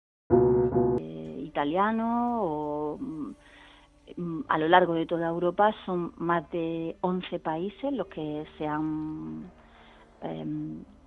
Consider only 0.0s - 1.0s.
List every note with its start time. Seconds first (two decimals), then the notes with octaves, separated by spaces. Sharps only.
0.30 C#2 B2 F#3 A#3
0.71 C#2 B2 F#3 A#3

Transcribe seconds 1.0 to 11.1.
italiano o mm, a lo largo de toda Europa son más de 11 países los que se han em,